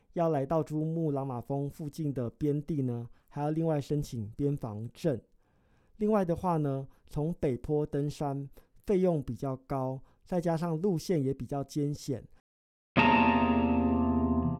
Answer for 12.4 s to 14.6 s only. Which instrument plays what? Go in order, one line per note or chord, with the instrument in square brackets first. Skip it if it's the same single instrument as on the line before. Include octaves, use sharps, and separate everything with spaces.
[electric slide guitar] E2 C3 A#3 G#4 A5 A#5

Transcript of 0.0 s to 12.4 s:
要来到珠穆朗玛峰附近的边地呢，还要另外申请边防证。另外的话呢，从北坡登山费用比较高，再加上路线也比较艰险，